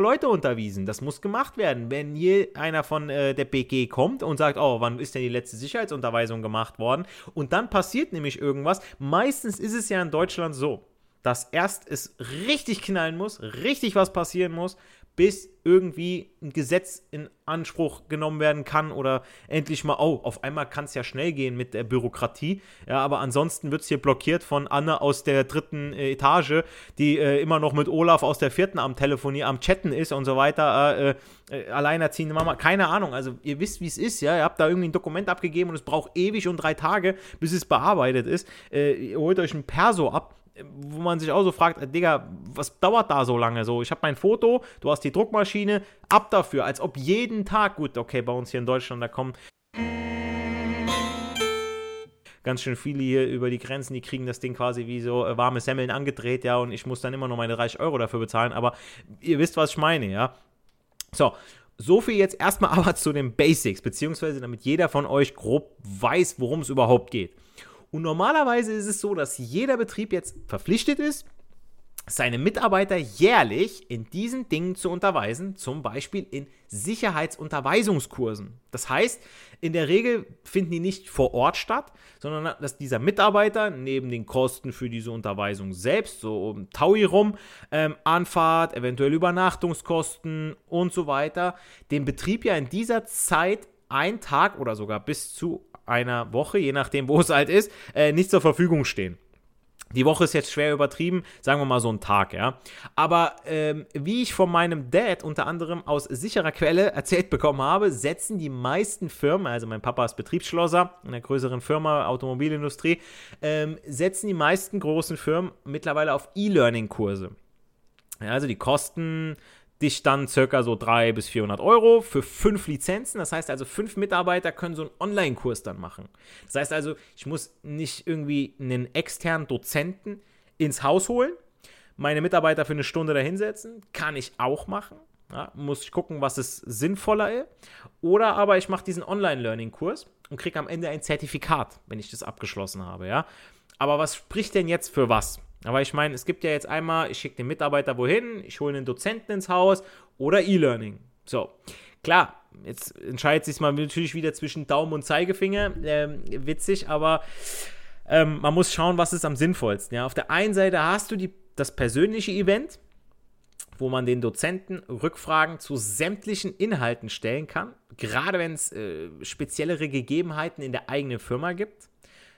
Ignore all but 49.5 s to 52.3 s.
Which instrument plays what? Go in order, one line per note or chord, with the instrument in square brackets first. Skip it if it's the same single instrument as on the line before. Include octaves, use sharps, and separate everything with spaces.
[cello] E2 A#3
[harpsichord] F3 C4 B4
A4 G5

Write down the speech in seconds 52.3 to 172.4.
ganz schön viele hier über die Grenzen, die kriegen das Ding quasi wie so äh, warme Semmeln angedreht, ja, und ich muss dann immer noch meine 30 Euro dafür bezahlen, aber ihr wisst, was ich meine, ja. So, so viel jetzt erstmal aber zu den Basics, beziehungsweise damit jeder von euch grob weiß, worum es überhaupt geht. Und normalerweise ist es so, dass jeder Betrieb jetzt verpflichtet ist, seine Mitarbeiter jährlich in diesen Dingen zu unterweisen, zum Beispiel in Sicherheitsunterweisungskursen. Das heißt, in der Regel finden die nicht vor Ort statt, sondern dass dieser Mitarbeiter neben den Kosten für diese Unterweisung selbst, so um Taui rum, ähm, Anfahrt, eventuell Übernachtungskosten und so weiter, dem Betrieb ja in dieser Zeit ein Tag oder sogar bis zu einer Woche, je nachdem, wo es halt ist, äh, nicht zur Verfügung stehen. Die Woche ist jetzt schwer übertrieben, sagen wir mal so ein Tag, ja. Aber ähm, wie ich von meinem Dad unter anderem aus sicherer Quelle erzählt bekommen habe, setzen die meisten Firmen, also mein Papa ist Betriebsschlosser in einer größeren Firma, Automobilindustrie, ähm, setzen die meisten großen Firmen mittlerweile auf E-Learning-Kurse. Ja, also die kosten dich dann circa so 300 bis 400 Euro für fünf Lizenzen. Das heißt also, fünf Mitarbeiter können so einen Online-Kurs dann machen. Das heißt also, ich muss nicht irgendwie einen externen Dozenten ins Haus holen, meine Mitarbeiter für eine Stunde dahinsetzen. Kann ich auch machen. Ja, muss ich gucken, was es sinnvoller ist. Oder aber ich mache diesen Online-Learning-Kurs und kriege am Ende ein Zertifikat, wenn ich das abgeschlossen habe. Ja? Aber was spricht denn jetzt für was? Aber ich meine, es gibt ja jetzt einmal, ich schicke den Mitarbeiter wohin, ich hole einen Dozenten ins Haus oder E-Learning. So, klar, jetzt entscheidet sich mal natürlich wieder zwischen Daumen und Zeigefinger. Ähm, witzig, aber ähm, man muss schauen, was ist am sinnvollsten. Ja? Auf der einen Seite hast du die, das persönliche Event, wo man den Dozenten Rückfragen zu sämtlichen Inhalten stellen kann, gerade wenn es äh, speziellere Gegebenheiten in der eigenen Firma gibt.